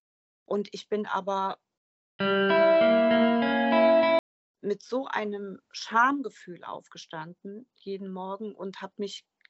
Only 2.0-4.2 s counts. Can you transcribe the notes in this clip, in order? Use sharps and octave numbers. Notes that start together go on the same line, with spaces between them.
G3
E4
A#3
A#3
C#4
E4
E4